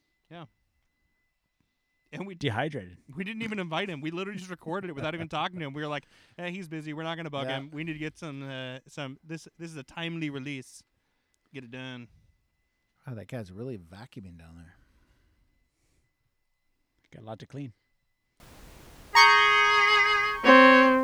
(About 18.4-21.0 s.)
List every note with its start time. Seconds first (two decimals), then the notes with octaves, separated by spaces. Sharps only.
19.15 G#4 A#5 C#6 G6
20.45 C4 C#5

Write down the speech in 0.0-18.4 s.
Yeah. And we Dehydrated. We didn't even invite him. We literally just recorded it without even talking to him. We were like, "Hey, he's busy. We're not going to bug Yeah. him. We need to get some uh, some this this is a timely release. Get it done." Oh, that guy's really vacuuming down there. Got a lot to clean.